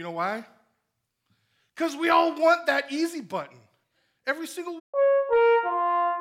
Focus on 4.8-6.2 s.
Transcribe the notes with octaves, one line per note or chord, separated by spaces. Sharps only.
C#5
A#4
F4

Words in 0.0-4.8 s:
know why? Because we all want that easy button. Every single